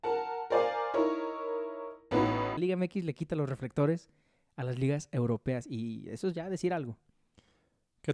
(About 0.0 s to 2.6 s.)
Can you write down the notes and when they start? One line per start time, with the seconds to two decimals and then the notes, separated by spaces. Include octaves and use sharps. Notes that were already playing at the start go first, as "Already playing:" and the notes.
0.03 A#4 F#5 A5
0.50 A#4 C5 D5 F5 G#5
0.94 D#4 E4 A#4 C#5
2.11 A1 A2 B3 D#4 F#4 B4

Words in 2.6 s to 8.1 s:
Liga MX le quita los reflectores a las ligas europeas y eso es ya decir algo. ¿Qué